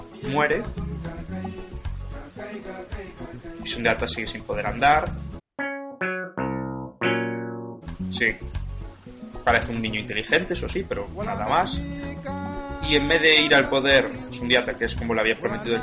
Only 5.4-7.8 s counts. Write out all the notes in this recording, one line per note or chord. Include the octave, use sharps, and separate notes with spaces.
C#4
F#3
C2
A#2 F#3 C#4